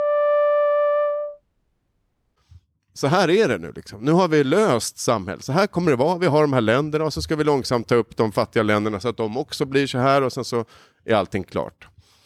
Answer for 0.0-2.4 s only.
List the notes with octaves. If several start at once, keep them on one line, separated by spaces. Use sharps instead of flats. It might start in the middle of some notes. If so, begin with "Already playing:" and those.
Already playing: D5